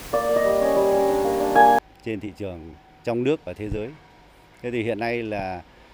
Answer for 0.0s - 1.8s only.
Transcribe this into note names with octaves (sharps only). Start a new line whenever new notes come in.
A#3 D5
A#3
D#5
G3
C#4
G3
C#4
D4
A#3
D4
A#3 G#5